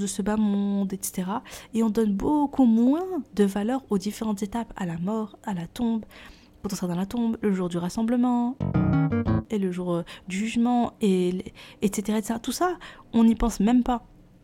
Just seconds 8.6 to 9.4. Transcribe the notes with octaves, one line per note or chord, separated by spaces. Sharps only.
F#1
F1 B1 F#2 D#3
D#3 C#4
G2 A#3
G#1 E2 A2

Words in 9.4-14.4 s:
et le jour euh, du jugement, et, etc., etc. Tout ça, on n'y pense même pas.